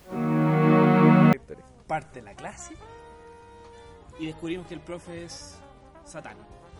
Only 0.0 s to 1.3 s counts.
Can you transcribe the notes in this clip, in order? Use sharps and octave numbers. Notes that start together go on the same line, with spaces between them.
D#3 F#3 A#3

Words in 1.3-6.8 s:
la historia. Parte la clase y descubrimos que el profe es Satán.